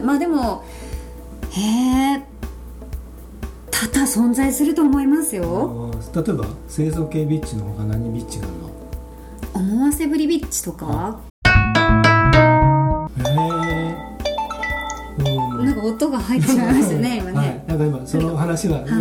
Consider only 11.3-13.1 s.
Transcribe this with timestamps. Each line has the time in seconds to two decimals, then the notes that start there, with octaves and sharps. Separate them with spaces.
11.45 A2 F#4
11.55 G#2
11.64 A2
11.75 E4
11.89 A2
12.04 E4
12.25 C#3
12.33 B2 D#4
12.62 C#3
12.91 D#3